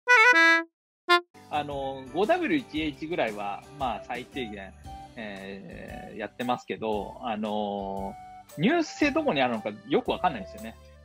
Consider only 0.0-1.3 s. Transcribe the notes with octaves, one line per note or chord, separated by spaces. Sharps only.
B4
A4
B4
E4
F4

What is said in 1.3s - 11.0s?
あの、5W1H ぐらいは、まあ、最低限、えー、やってますけど、あの、ニュース性どこにあるのかよくわかんないですよね。